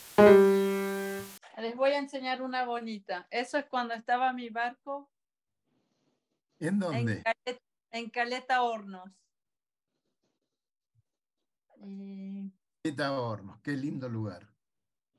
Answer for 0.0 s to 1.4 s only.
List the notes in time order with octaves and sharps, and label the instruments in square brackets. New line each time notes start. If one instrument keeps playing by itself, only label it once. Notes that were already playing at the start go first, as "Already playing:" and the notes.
[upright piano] G#3
G3